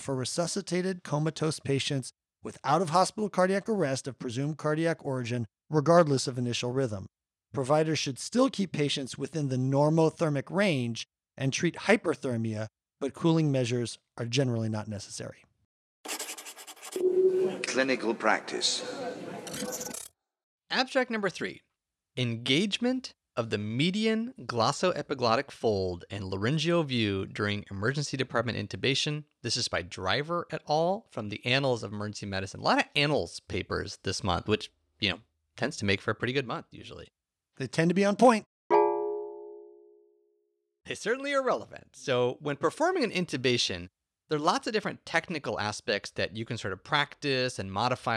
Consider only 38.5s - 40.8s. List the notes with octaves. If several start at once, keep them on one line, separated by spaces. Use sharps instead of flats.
F4 G#4 D5 F5 G#5 A5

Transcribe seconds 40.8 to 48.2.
They certainly are relevant. So, when performing an intubation, there are lots of different technical aspects that you can sort of practice and modify